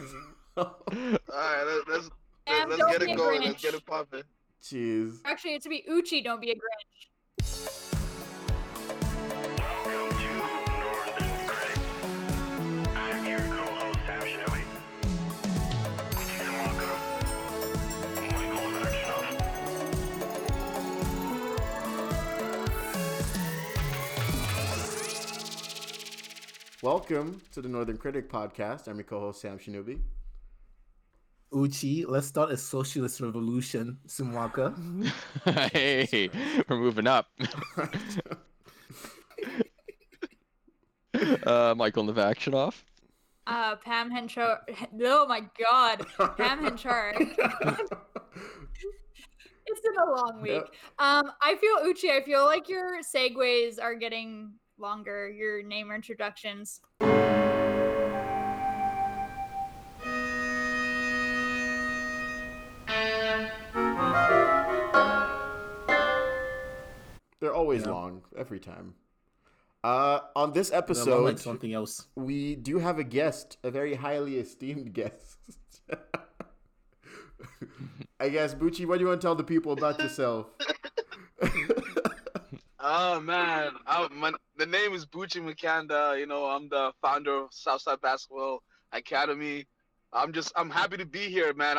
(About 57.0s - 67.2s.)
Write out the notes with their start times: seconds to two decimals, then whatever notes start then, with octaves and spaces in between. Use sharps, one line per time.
57.01 G#2 C3 A3 C#5
58.12 G5
60.02 B3 D#5
62.89 A3
63.74 A#3 C#4 F#4 A4 A#4
63.97 A2 F3 C4 C5 C#5 D#6
64.13 D#5 F5
64.28 F4 G4 A#4 D5 E5
64.44 C#4 E5
64.67 F4 F#4 D#5
64.94 G#3 C#4 C#5 C#6 F6
65.89 C4 D4 A6 C7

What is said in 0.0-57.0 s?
All right, let's let's let's don't get it going. Grinch. Let's get it popping. Jeez. Actually, it's to be Uchi. Don't be a Grinch. Welcome to Northern Critic. I'm your co-host, Sam Shinobi. Jason Walker. Michael Vaxnoff. Welcome to the Northern Critic podcast. I'm your co-host Sam Shinobi. Uchi, let's start a socialist revolution, Sumwaka. hey, we're moving up. uh, Michael Navakshinoff. Uh, Pam Henchar. Oh my God, Pam Henchar. it's been a long week. Um, I feel Uchi. I feel like your segues are getting longer. Your name introductions.